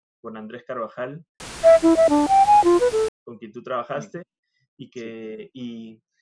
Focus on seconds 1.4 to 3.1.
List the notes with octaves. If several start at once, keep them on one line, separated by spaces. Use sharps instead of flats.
E5
E4
E5
D4
G5
G#5
F4
B4
A4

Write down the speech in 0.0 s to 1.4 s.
con, Andrés Carvajal,